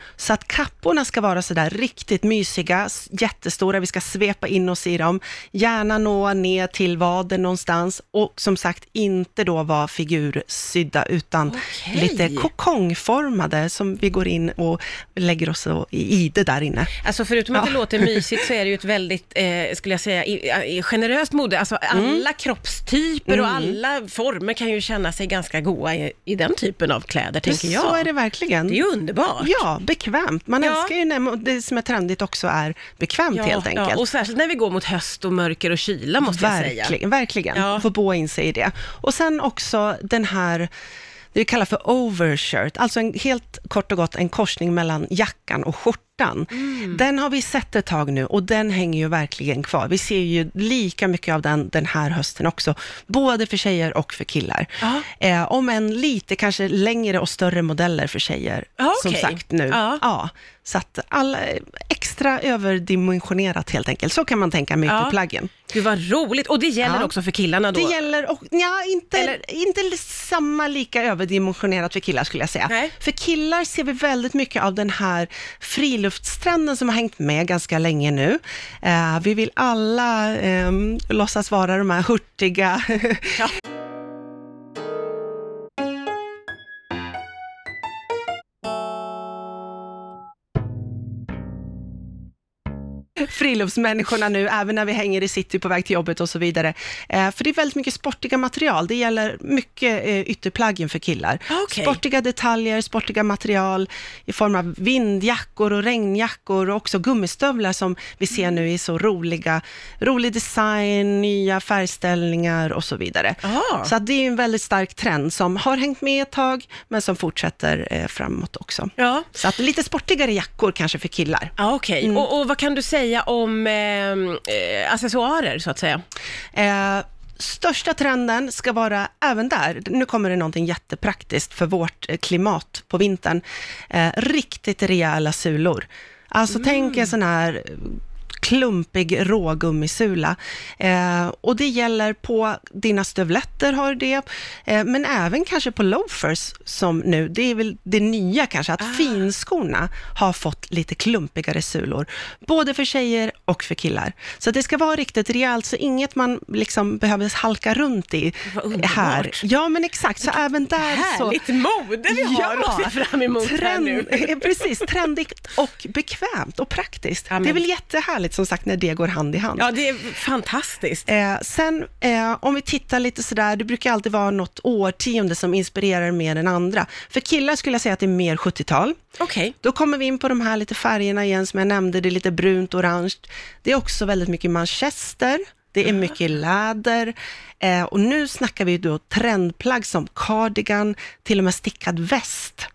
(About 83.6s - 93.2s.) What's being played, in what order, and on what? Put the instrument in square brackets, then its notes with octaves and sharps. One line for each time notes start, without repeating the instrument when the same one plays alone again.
[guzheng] B2 D4 D#4 E5
D#3 G3 A3 D#4 G#4 A4
[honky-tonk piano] C#4
G#4
G#6
F2
F#5
B6
A5
A#4
F5
[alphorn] F#3 [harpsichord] A3 [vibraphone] G#5 E6
[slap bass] G1 G#2 B2 B3
B1 G2 C3
C#2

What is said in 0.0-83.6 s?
Så att kapporna ska vara sådär riktigt mysiga, jättestora, vi ska svepa in oss i dem, gärna nå ner till vaden någonstans och som sagt inte då vara figursydda utan Okej. lite kokongformade som vi går in och lägger oss i det där inne. Alltså förutom att det Ja. låter mysigt så är det ju ett väldigt, eh, skulle jag säga, generöst mode. Alltså alla kroppstyper och alla former kan ju känna sig ganska goa i, i den typen av kläder, tänker jag. Så är det verkligen. Det är ju underbart. Ja, bekvämt. Man Ja. älskar ju när det som är trendigt också är bekvämt helt enkelt. Ja, och särskilt när vi går mot höst och mörker och kyla måste jag säga. Verkligen, verkligen. Ja. Få bo in sig i det. Och sen också den här, det vi kallar för overshirt, alltså en, helt kort och gott en korsning mellan jackan och skjortan. Mm. Den har vi sett ett tag nu och den hänger ju verkligen kvar. Vi ser ju lika mycket av den den här hösten också, både för tjejer och för killar. Eh, om en lite kanske längre och större modeller för tjejer, Ja, som sagt nu. Ja. Ja, så att alla, extra överdimensionerat helt enkelt. Så kan man tänka med Ja. ytterplaggen. Gud vad roligt. Och det gäller Ja. också för killarna då? Det gäller, och, ja, inte, Eller- inte samma lika överdimensionerat för killar skulle jag säga. Nej. För killar ser vi väldigt mycket av den här friluftstrenden som har hängt med ganska länge nu. Eh, vi vill alla eh, låtsas vara de här hurtiga ja.